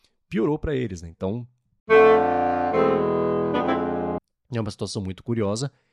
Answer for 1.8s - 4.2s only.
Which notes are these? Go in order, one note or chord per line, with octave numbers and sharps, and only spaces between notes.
F2 D3 F3 A3
E2 B2 G#3 A3 C4
F2 D3 G#3 B3 D4
C4 E4